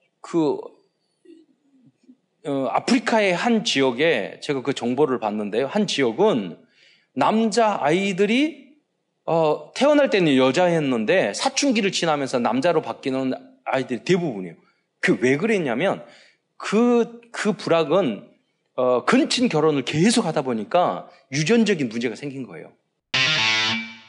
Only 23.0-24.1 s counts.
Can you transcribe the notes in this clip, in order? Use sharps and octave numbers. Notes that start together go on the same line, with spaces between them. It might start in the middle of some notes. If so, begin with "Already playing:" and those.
C3
D#3
A2